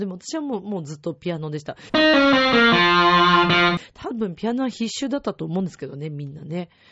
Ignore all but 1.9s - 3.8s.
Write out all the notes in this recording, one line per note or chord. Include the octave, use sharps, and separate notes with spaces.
D#4
C#4
C4
A#3
F3
F3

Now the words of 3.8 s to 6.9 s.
多分ピアノは必修だったと思うんですけどね、みんなね。